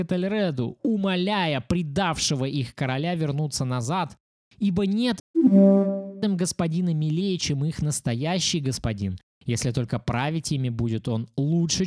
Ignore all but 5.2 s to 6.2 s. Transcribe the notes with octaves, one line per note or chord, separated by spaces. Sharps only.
E4
C4
G3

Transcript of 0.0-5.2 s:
Этельреду, умоляя предавшего их короля вернуться назад ибо нет